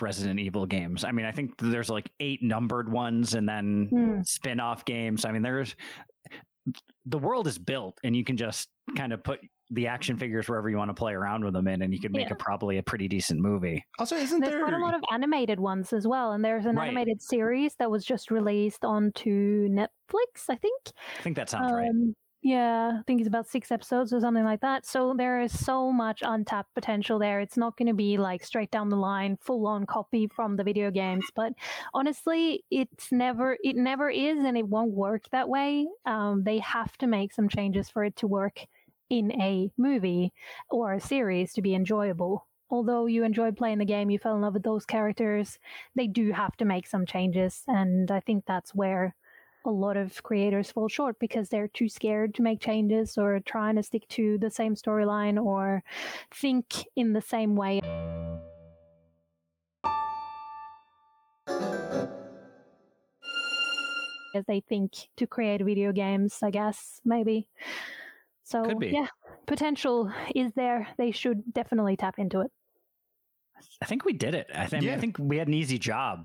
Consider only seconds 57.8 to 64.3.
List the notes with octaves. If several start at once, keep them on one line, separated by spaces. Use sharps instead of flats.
E2 D5
A5 D6
D3 C#4 F4 F#4 G#4 D5
F3 G3 G#3 B3 D4 G#4
D#2 E3 G5
E2 A2 C3 E3 G3 C#4
F6